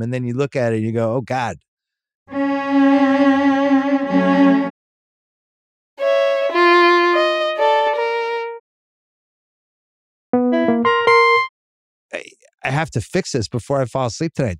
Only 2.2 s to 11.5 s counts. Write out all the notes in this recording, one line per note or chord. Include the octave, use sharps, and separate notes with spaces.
C#4
F#3 A3 C#4
C#5 E5
F4
D#5
A4 D5
A#4
B3
E4
A#3
A#4 C6
A#4 C6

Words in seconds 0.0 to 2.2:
And then you look at it and you go, oh God,